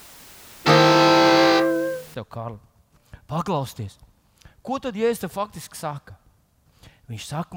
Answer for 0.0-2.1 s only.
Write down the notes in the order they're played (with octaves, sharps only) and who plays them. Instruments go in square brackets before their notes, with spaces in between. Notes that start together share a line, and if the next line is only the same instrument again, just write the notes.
[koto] D#3 A#3 D#4 [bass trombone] E4 [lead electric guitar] G4 A4 [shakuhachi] C5